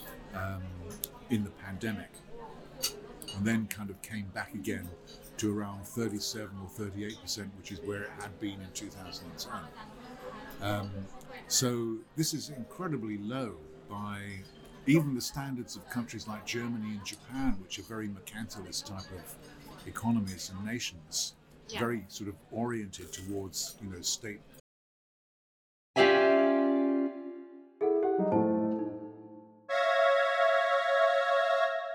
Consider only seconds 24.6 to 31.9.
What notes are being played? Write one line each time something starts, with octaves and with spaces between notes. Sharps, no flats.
C#4 F4 G4 D5 E5 G#5
E4 G#4 A4 F#5
G4 F#5
G3 D#4
A2 A3 C5 A5
D#4
C#5 E5 F5 G#6 A#6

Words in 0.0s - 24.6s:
um, in the pandemic, and then kind of came back again to around 37 or 38%, which is where it had been in 2010. Um, so this is incredibly low by even the standards of countries like Germany and Japan, which are very mercantilist type of economies and nations, Yeah. very sort of oriented towards you know state